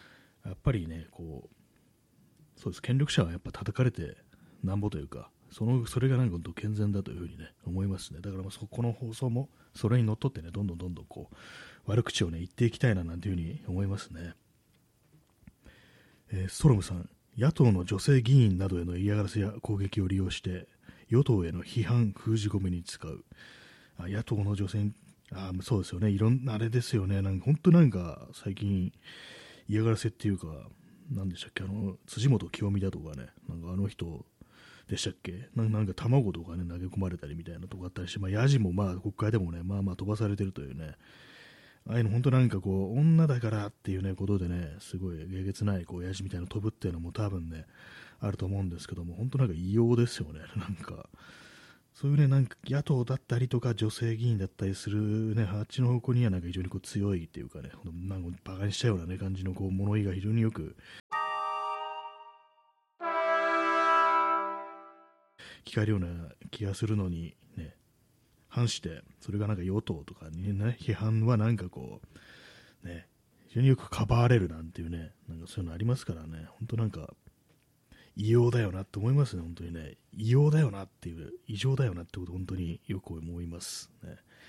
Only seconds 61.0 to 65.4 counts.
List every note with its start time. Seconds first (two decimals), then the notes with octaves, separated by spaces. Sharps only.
61.12 G#4 D#5 G5 A5 A#5 D6 D#6 A#6
63.02 G3 E4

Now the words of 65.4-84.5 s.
聞かれるような気がするのに、ね、反して、それがなんか与党とかにね、批判はなんかこう、ね、非常によくかばわれるなんていうね、なんかそういうのありますからね、本当なんか、異様だよなって思いますね、本当にね、異様だよなっていう、異常だよなってこと、本当によく思いますね。